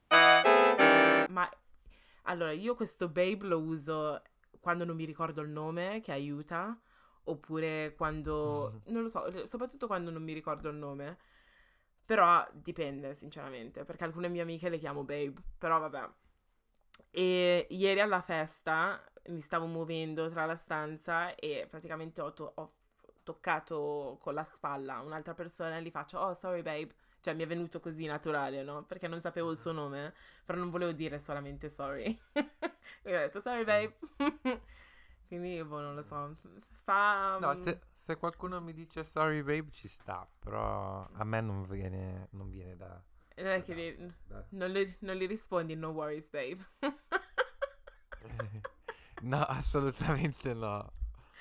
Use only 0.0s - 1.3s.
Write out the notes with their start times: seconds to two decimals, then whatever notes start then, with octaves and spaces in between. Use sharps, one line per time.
0.12 E3 D#5 F#5
0.44 A3 B3 C4 G#4 E5
0.78 D#3 E3 G3 C#4 A4 D5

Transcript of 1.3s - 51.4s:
ma allora io questo babe lo uso quando non mi ricordo il nome, che aiuta, oppure quando, non lo so, soprattutto quando non mi ricordo il nome. Però dipende, sinceramente, perché alcune mie amiche le chiamo babe, però vabbè. E ieri alla festa mi stavo muovendo tra la stanza e praticamente ho, to- ho toccato con la spalla un'altra persona e gli faccio, oh, sorry babe. Cioè mi è venuto così naturale, no? Perché non sapevo il suo nome, però non volevo dire solamente sorry. e ho detto, sorry babe. Quindi, boh, non lo so. Fa... No, se, se qualcuno mi dice sorry babe ci sta, però a me non viene, non viene da... Non è che li- non, li, non li rispondi, no worries babe. No, assolutamente no.